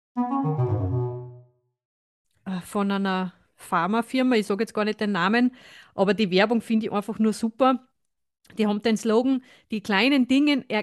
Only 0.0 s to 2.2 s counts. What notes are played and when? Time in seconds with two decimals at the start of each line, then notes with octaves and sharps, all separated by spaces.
0.17 B3
0.30 C#4
0.44 D#3
0.58 B2
0.68 G#2
0.79 F#2
0.90 B2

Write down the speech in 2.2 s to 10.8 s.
äh, von einer Pharmafirma. Ich sage jetzt gar nicht den Namen, aber die Werbung finde ich einfach nur super. Die haben den Slogan, die kleinen, Dinge,